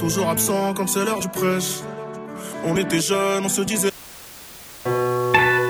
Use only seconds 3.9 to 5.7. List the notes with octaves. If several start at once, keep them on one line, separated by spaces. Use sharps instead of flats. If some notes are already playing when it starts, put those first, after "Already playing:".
B2
B4 A5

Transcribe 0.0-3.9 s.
toujours absent quand c'est l'heure du prêche. On était jeunes, on se disait